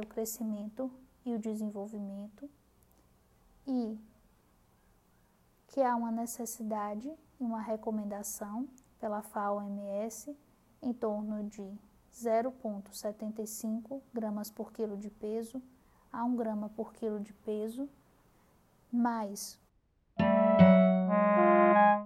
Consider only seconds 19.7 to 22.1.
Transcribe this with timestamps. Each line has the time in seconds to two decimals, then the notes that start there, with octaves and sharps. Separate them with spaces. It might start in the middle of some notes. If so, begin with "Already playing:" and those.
20.19 G3 A3 E5
20.59 F#3 F#5
21.04 G#3
21.37 F4
21.74 G#5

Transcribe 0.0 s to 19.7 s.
o crescimento e o desenvolvimento e que há uma necessidade e uma recomendação pela FAO-MS em torno de 0,75 gramas por quilo de peso a 1 grama por quilo de peso, mais